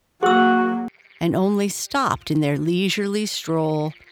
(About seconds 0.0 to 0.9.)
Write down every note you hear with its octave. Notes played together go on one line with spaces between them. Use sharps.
F#3 A#3 F#4 G#4 F#5 E6